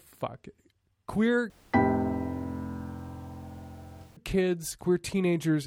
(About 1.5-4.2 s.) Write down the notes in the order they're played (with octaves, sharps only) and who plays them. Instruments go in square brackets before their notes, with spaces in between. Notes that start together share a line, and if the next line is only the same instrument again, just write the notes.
[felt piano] F1 A2 C3 G5 B5 B6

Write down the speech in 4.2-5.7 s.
kids, queer teenagers